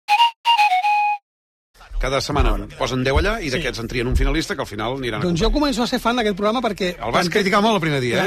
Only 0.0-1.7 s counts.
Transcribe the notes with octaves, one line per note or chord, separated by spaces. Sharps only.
G#5
A#5
A#5
G#5
F#5
G#5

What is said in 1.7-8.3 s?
Cada setmana en posen 10 allà i d'aquests en trien un finalista que al final aniran a Doncs jo començo a ser fan d'aquest programa perquè... El vas criticar molt el primer dia, eh?